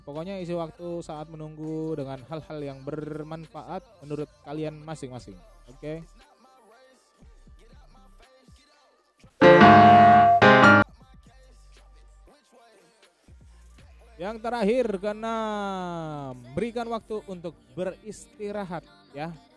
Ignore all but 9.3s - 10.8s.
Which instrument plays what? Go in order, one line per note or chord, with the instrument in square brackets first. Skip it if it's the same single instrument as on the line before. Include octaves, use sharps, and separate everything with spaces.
[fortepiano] D3 F3 [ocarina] C5
[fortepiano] D2 G#2 [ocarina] F5
[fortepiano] C3 G#3 C4
G#2 D4 F6